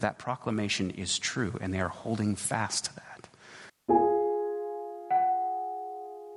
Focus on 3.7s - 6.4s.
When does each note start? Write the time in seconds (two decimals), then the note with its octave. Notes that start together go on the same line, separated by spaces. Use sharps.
3.88 F4 G#4 G#5
5.11 F#5